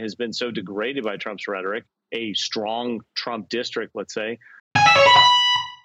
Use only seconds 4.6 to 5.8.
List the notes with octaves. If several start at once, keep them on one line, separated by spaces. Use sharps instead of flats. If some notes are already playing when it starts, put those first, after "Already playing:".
G#5
E5
C#5
B5
B5